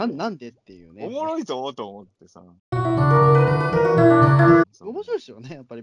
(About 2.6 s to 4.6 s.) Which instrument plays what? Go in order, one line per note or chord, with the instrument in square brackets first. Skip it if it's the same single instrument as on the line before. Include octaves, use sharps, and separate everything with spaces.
[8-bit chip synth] B2 [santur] F#4
[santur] E4
[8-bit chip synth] C#3 [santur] D4
[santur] A#4
[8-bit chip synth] C#3 [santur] A#4
[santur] B4
[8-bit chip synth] D3 [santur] B4
[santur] B4
[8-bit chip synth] E3 [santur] A#4
[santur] F#4
[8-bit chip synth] B2 [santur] E4
[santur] D4
[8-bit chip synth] C#3 [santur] D4
[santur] E4
[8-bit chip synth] E3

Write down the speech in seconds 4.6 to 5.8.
面白いですよね、やっぱり。